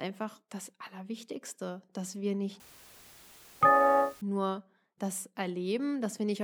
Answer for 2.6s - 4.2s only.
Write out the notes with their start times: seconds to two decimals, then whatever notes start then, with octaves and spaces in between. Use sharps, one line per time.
3.63 E2 C#4 D#6 A6